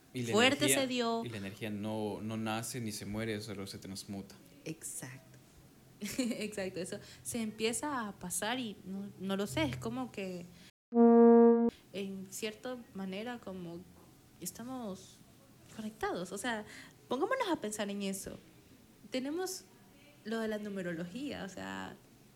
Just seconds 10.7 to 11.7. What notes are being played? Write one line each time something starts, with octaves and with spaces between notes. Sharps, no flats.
A#3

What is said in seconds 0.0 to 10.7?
fuerte energía- se dio. Y la energía no, no nace ni se muere, solo se transmuta. Exacto. Exacto, eso se empieza a pasar y no, no lo sé, es como que